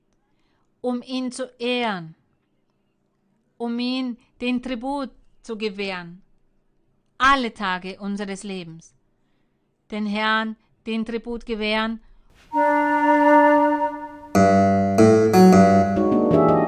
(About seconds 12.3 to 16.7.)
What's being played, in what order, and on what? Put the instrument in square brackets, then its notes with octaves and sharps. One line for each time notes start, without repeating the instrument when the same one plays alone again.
[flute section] D4 A#5
[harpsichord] G2
A2
F#3
G2
[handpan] G#3 D#4 F#4 C#5
A#3 D4
E3 D4 G4 G#4 E5
D#5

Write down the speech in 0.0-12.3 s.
um ihn zu ehren, um ihn den Tribut zu gewähren, alle Tage unseres Lebens, den Herrn den Tribut gewähren